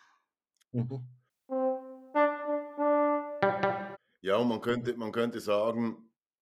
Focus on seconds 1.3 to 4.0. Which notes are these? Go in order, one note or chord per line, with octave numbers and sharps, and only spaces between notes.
C4
D4
D4
D4
G3
G3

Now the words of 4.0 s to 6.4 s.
Ja, und man könnte, man könnte sagen,